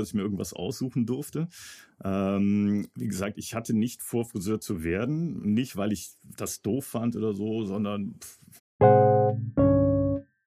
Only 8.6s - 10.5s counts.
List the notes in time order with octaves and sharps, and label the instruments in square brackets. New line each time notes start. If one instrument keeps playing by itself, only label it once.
[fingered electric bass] A2 C3 G#3 [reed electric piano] G#4 C5 F#5
[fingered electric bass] B1 G2 D3 [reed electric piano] C#4 C#5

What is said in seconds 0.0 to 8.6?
dass ich mir irgendwas aussuchen durfte. Ähm, wie gesagt, ich hatte nicht vor, Friseur zu werden. Nicht, weil ich das doof fand oder so, sondern pff,